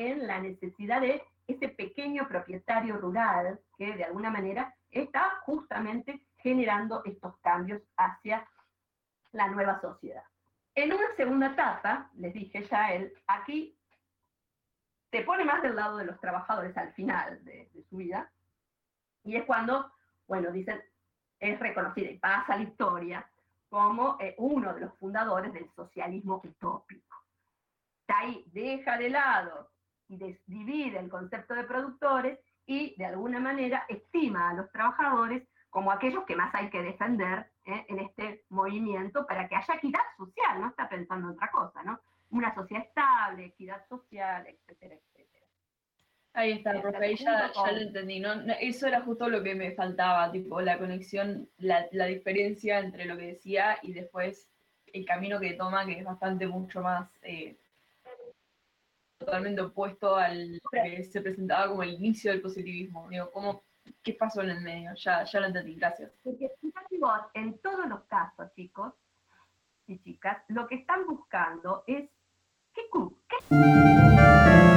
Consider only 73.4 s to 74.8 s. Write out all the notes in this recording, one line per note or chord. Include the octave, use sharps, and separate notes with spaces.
D3 F5
G5
E1 F5
G5
D2 F5
G5
D5 F5
E1
F3 C#5 E5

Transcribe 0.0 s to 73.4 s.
en la necesidad de ese pequeño propietario rural que de alguna manera está justamente generando estos cambios hacia la nueva sociedad. En una segunda etapa, les dije ya él, aquí se pone más del lado de los trabajadores al final de, su vida, y es cuando, bueno, dicen, es reconocido y pasa la historia como eh, uno de los fundadores del socialismo utópico. Ahí deja de lado y divide el concepto de productores y de alguna manera estima a los trabajadores como aquellos que más hay que defender ¿eh? en este movimiento para que haya equidad social, no está pensando en otra cosa, ¿no? Una sociedad estable, equidad social, etcétera, etcétera. Ahí está, profe, ahí ya, lo entendí, ¿no? Eso era justo lo que me faltaba, tipo, la conexión, la, diferencia entre lo que decía y después el camino que toma, que es bastante mucho más eh, totalmente opuesto al que se presentaba como el inicio del positivismo. Digo, ¿cómo ¿Qué pasó en el medio? Ya, ya lo entendí, gracias. Porque en todos los casos, chicos y chicas, lo que están buscando es qué, qué